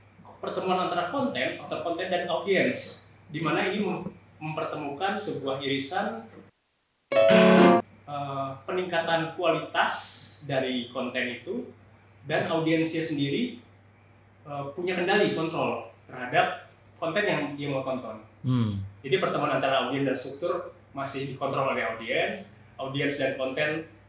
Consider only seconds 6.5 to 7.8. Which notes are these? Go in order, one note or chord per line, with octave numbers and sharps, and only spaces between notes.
C#5 E5
F#3 A3
A#3 C4 F4